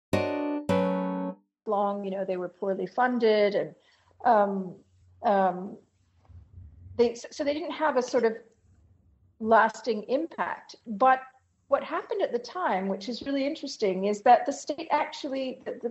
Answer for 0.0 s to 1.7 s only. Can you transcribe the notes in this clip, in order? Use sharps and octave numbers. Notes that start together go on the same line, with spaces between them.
D4 F#4 A#4 C5 C#5 D#5
F#3 A3 C#4 A#4 B4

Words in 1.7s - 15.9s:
long. You know, they were poorly funded, and um, um they so they didn't have a sort of lasting impact. But what happened at the time, which is really interesting, is that the state actually, the,